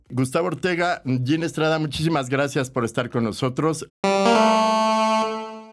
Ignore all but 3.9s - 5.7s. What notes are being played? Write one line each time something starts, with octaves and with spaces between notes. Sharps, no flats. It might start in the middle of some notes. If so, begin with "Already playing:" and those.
G3
A#3
A3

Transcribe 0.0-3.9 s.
Gustavo Ortega, Gina Estrada, muchísimas gracias por estar con nosotros.